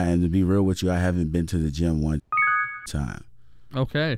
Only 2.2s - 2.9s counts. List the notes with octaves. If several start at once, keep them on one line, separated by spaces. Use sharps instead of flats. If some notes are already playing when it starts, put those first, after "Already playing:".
D#6 F#6 G#6 C#7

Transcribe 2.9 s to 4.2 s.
time. Okay.